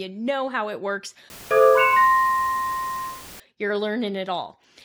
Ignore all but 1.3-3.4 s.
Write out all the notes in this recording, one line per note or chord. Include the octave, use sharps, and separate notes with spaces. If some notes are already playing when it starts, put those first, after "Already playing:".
A4 C5 E5 D6 D#6 G#6
B5 C6 F#6 C#7 E7 F7
C6 A#6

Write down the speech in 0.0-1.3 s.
You know how it works.